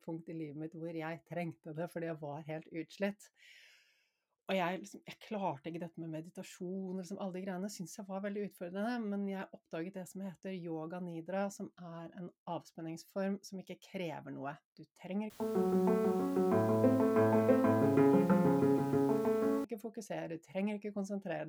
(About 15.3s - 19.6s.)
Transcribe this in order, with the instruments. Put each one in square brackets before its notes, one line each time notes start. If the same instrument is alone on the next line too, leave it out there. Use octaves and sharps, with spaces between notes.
[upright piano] A3
F#3
F#3
A3
F#3
C#4
F#3
A2
A2
C4
A3
A2
A3
C4
A2
C#3
C#3
F3
F3
C#3
C#3
C#3
C#3
A3
A3
C#4